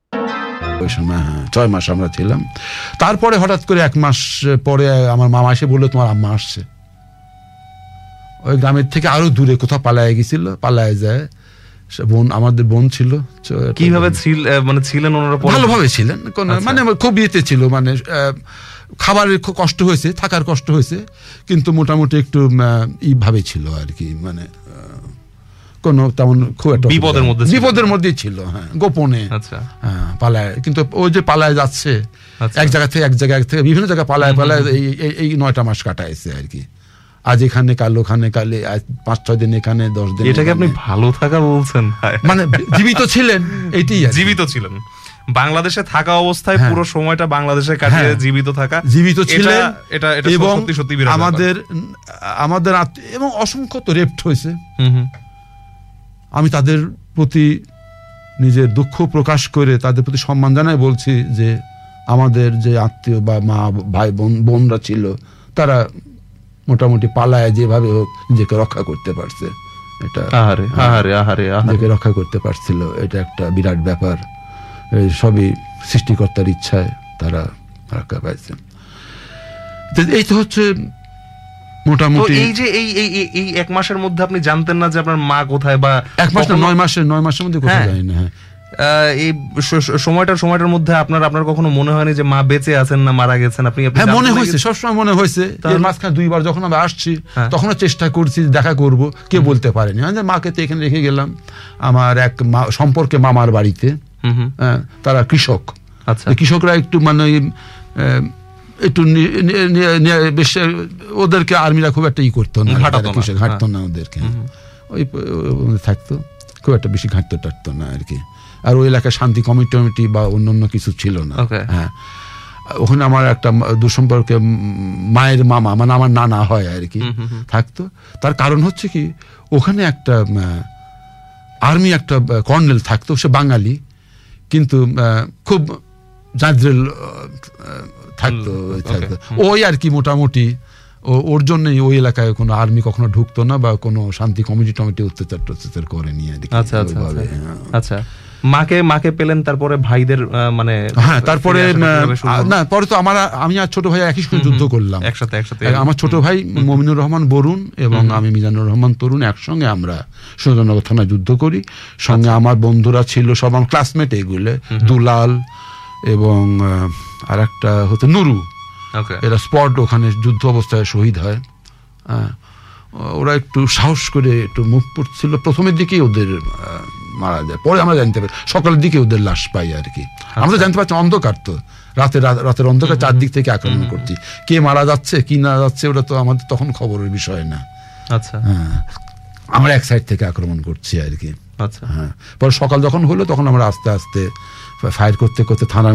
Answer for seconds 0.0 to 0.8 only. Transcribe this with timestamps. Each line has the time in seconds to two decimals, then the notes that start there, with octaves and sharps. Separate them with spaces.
0.13 A3 B3 C#4 A4 A#4
0.27 C6 D#6 E6 G6 A6 B6
0.61 E2 F4 D#6 A6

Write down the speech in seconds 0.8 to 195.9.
ওই সময় হ্যাঁ ছয় মাস আমরা ছিলাম। তারপরে হঠাৎ করে এক মাস পরে আমার মামা এসে বলল তোমার আম্মা আসছে। ওই গ্রামের থেকে আরও দূরে কোথাও পালায় গেছিল পালায় যায়। বোন আমাদের বোন ছিল। কীভাবে মানে ছিলেন ওনারা ভালোভাবে ছিলেন আচ্ছা। মানে খুব ইয়েতে ছিল মানে খাবারের খুব কষ্ট হয়েছে থাকার কষ্ট হয়েছে কিন্তু মোটামুটি একটু ই ভাবে ছিল আর কি মানে কোনো তেমন খুব একটা বিপদের মধ্যে বিপদের মধ্যেই ছিল হ্যাঁ গোপনে। আচ্ছা। হ্যাঁ পালায় কিন্তু ওই যে পালায় যাচ্ছে আচ্ছা। এক জায়গা থেকে এক জায়গা থেকে বিভিন্ন জায়গায় পালায় পালায় এই এই- এই নয়টা মাস কাটাইছে আর কি। আজ এখানে কাল ওখানে কালে আজ পাঁচ ছয় দিন এখানে দশ দিন এটাকে আপনি ভালো থাকা বলছেন মানে জীবিত ছিলেন কি। জীবিত ছিলেন বাংলাদেশে থাকা অবস্থায় হ্যাঁ। পুরো সময়টা বাংলাদেশে কাটিয়ে হ্যাঁ। জীবিত থাকা জীবিত এটা- ছিলেন এটা এটা এবং। আমাদের আমাদের এবং অসংখ্য তো রেপ্ট হয়েছে আমি তাদের প্রতি নিজের দুঃখ প্রকাশ করে তাদের প্রতি সম্মান জানাই বলছি যে আমাদের যে আত্মীয় বা মা ভাই বোন বোনরা ছিল তারা মোটামুটি পালায় যেভাবে হোক নিজেকে রক্ষা করতে পারছে। এটা আহারে আহারে আহারে নিজেকে রক্ষা করতে পারছিল। এটা একটা বিরাট ব্যাপার। সবই সৃষ্টিকর্তার ইচ্ছায় তারা রক্ষা পাইছে। তো এই তো হচ্ছে মোটামুটি এই যে এই এই এক মাসের মধ্যে আপনি জানতেন না যে আপনার মা কোথায় বা এক মাস নয় মাসের নয় মাসের মধ্যে কোথায় হ্যাঁ। যায় না হ্যাঁ। এই সময়টার সময়টার মধ্যে আপনার আপনার কখনো মনে হয়নি যে মা বেঁচে আছেন না মারা গেছেন? আপনি হ্যাঁ মনে হয়েছে সবসময় মনে হয়েছে এর মাঝখানে দুইবার যখন আমি আসছি হ্যাঁ। তখনও চেষ্টা করছি দেখা করব কে বলতে পারেনি। যে মাকে তো এখানে রেখে গেলাম আমার এক সম্পর্কে মামার বাড়িতে। হ্যাঁ, তারা কৃষক। আচ্ছা। কৃষকরা একটু মানে একটু বেশ ওদেরকে আর্মিরা খুব একটা ই করতো না। ঘাঁটাতো না, হ্যাঁ। না ওদেরকে। ওই থাকতো। খুব একটা বেশি ঘাটতে টাটতো না আর কি। আর ওই এলাকায় শান্তি কমিটি টমিটি বা অন্য অন্য কিছু ছিল না। হ্যাঁ। ওখানে আমার একটা দুঃসম্পর্কে মায়ের মামা মানে আমার নানা হয় আর কি থাকতো। তার কারণ হচ্ছে কি ওখানে একটা আর্মি একটা কর্নেল থাকতো সে বাঙালি কিন্তু খুব জাদ্রেল থাকতো থাকতো। ওই আর কি মোটামুটি। ও- ওর জন্যই ওই এলাকায় কোনো আর্মি কখনো ঢুকতো না বা কোনো শান্তি কমিটি টমিটি অত্যাচার টত্যাচার করেনি আর কি আচ্ছা আচ্ছা। মাকে মাকে পেলেন তারপরে ভাইদের মানে হ্যাঁ তারপরে? না পরে তো আমার আমি আর ছোট ভাই একই সঙ্গে যুদ্ধ করলাম। একসাথে একসাথে আমার ছোট ভাই মমিনুর রহমান বরুণ এবং আমি মিজানুর রহমান তরুণ একসঙ্গে আমরা সুরেন্দ্রনগর থানায় যুদ্ধ করি। সঙ্গে আচ্ছা। আমার বন্ধুরা ছিল সব আমার ক্লাসমেট এগুলো দুলাল এবং আর একটা হচ্ছে নুরু। এরা স্পট ওখানে যুদ্ধ অবস্থায় শহীদ হয়। ওরা একটু সাহস করে একটু মুখ পড়ছিল। প্রথমের দিকেই ওদের মারা যায়। পরে আমরা জানতে পারি সকালের দিকে ওদের লাশ পাই আর কি। আমরা তো জানতে পারছি অন্ধকার তো। রাতে রাতের অন্ধকার চারদিক থেকে আক্রমণ করছি। কে মারা যাচ্ছে কি না যাচ্ছে ওটা তো আমাদের তখন খবরের বিষয় না। আচ্ছা। হ্যাঁ। আমরা এক সাইড থেকে আক্রমণ করছি আর কি। আচ্ছা। হ্যাঁ। পরে সকাল যখন হলো তখন আমরা আস্তে আস্তে ফায়ার করতে করতে থানার